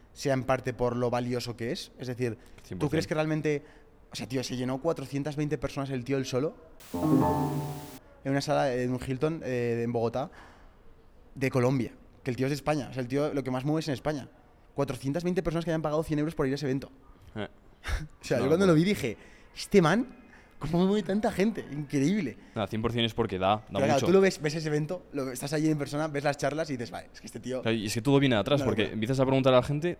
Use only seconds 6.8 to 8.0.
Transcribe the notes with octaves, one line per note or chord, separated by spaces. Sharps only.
F2
D#3
C3
F2
D3